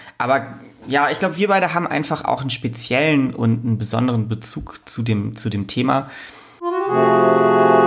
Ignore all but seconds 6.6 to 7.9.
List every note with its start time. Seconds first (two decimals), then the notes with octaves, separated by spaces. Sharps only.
6.61 F4
6.70 F#4
6.77 G4
6.87 C3 F3 A3 F#4 G#4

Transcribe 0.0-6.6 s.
Aber ja, ich glaube, wir beide haben einfach auch einen speziellen und einen besonderen Bezug zu dem, zu dem Thema,